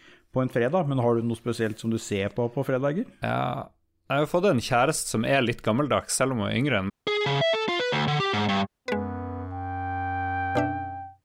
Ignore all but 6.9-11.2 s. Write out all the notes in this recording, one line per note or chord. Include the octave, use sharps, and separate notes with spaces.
G#4
C#3
E5
A4
F4
B4
D2
D3
G4
G#2
G2
F#2 G#3 B3 B4
G5
B2 D4 E5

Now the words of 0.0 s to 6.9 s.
på en fredag. Men har du noe spesielt som du ser på på fredager? Ja, jeg har fått en kjæreste som er litt gammeldags, selv om hun er yngre enn